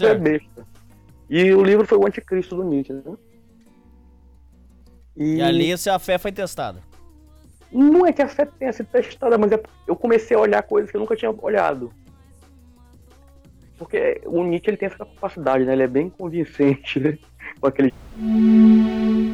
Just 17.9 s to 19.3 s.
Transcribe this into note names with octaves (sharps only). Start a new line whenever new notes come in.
A3 F#4